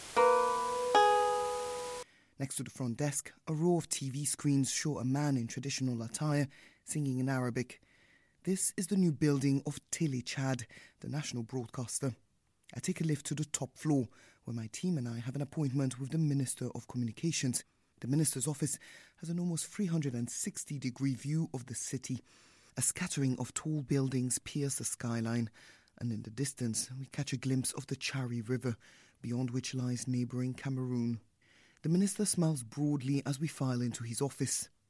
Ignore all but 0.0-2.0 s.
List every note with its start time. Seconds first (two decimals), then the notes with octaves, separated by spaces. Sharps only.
0.16 A#3 B4
0.95 G#4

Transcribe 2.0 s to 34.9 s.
Next to the front desk, a row of TV screens show a man in traditional attire singing in Arabic. This is the new building of Tele Chad, the national broadcaster. I take a lift to the top floor, where my team and I have an appointment with the Minister of Communications. The Minister's office has an almost 360 degree view of the city a scattering of tall buildings pierce the skyline, and in the distance we catch a glimpse of the Chari River, beyond which lies neighbouring Cameroon. The minister smiles broadly as we file into his office.